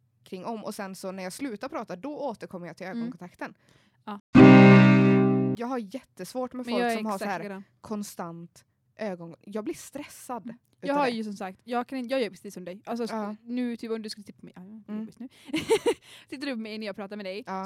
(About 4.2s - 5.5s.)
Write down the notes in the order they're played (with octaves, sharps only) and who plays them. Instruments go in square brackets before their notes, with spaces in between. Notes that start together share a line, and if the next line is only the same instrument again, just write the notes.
[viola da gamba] C3 G3 [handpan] C4 D#4 G4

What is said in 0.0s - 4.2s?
kring om och sen så när jag slutar prata då återkommer jag till Mm. ögonkontakten. Ja.